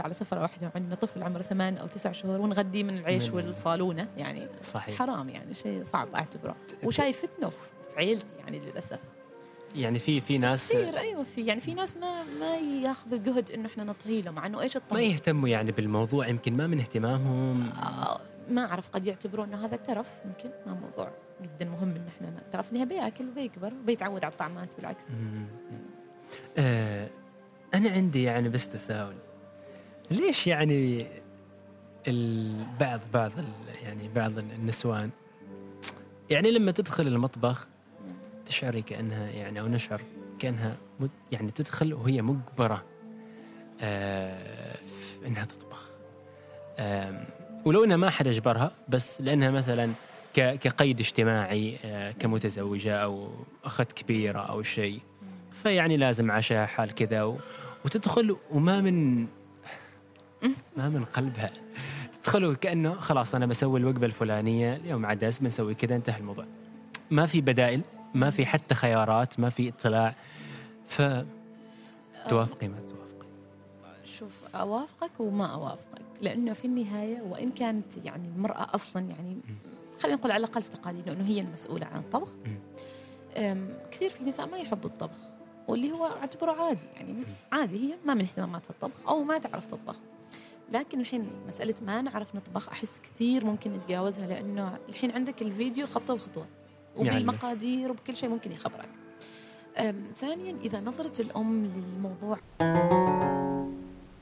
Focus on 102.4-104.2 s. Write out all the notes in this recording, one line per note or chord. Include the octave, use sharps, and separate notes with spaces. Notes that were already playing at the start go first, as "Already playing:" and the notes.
E3
F3
F#3
D3
C#3